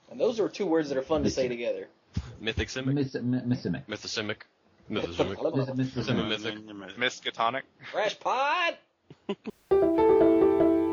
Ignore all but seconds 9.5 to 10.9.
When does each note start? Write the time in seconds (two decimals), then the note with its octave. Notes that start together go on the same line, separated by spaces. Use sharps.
9.71 G4
9.82 E4
9.98 A4
10.09 G4
10.21 E4
10.41 G4
10.60 E4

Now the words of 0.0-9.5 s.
And those are two words that are fun to say together. Mythic Simic. Miss, mi- Missimic. Mythosimic. Mythosimic. Miss, Miss, Simic. Miskatonic. Crash Pod.